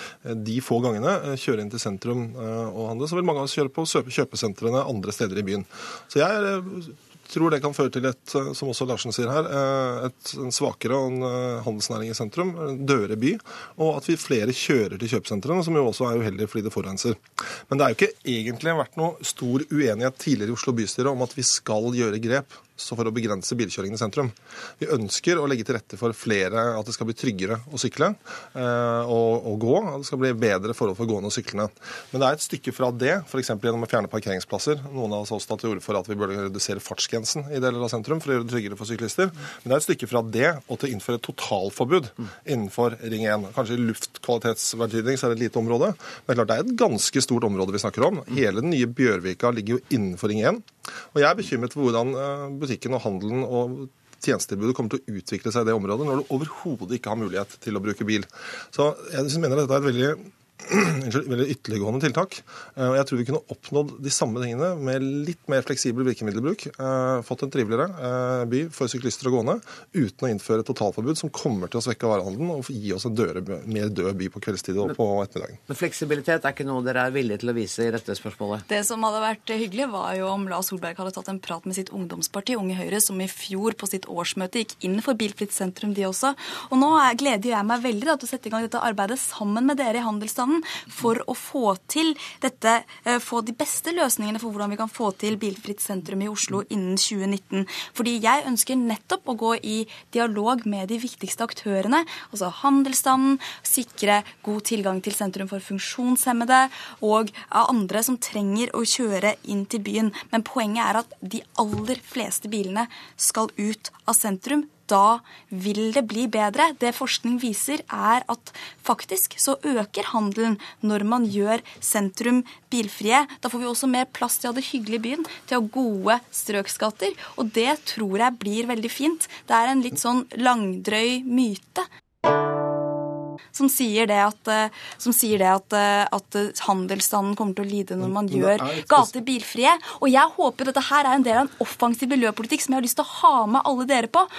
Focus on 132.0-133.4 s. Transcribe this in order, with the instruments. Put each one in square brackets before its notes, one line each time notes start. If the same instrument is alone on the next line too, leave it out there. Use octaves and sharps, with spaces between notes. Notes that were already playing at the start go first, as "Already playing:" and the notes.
[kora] D3 D4 E4